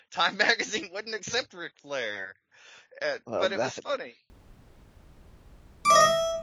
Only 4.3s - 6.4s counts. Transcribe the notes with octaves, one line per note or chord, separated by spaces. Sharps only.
D6
E5
D#5
E5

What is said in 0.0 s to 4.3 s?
Time magazine wouldn't accept Ric Flair. Uh, Well, but it was funny.